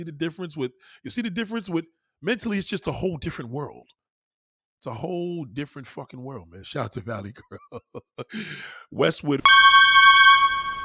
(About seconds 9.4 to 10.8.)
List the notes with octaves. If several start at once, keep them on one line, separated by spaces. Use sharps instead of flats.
C#6 G6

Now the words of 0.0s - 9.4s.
the difference with you see the difference with mentally it's just a whole different world. It's a whole different fucking world, man. Shout out to Valley Girl. Westwood